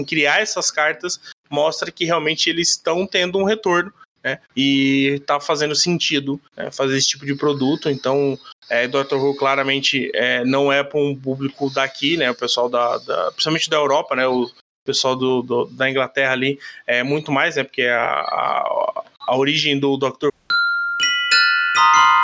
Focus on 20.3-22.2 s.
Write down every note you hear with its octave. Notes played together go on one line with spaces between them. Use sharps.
F6
B6 D#7 F#7
F6 F#6 A6 D#7 E7
A#5 C6 D#6 B6 D#7
B5 C6 F6 C7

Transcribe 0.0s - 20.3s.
criar essas cartas mostra que realmente eles estão tendo um retorno né? E tá fazendo sentido né, fazer esse tipo de produto. Então, é, Dr. Who claramente é, não é para um público daqui, né? O pessoal da, da, principalmente da Europa, né? O pessoal do, do, da Inglaterra ali é muito mais, né? Porque a, a, a origem do Dr.